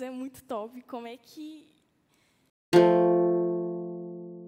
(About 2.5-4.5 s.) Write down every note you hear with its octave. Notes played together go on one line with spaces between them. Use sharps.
F3 A3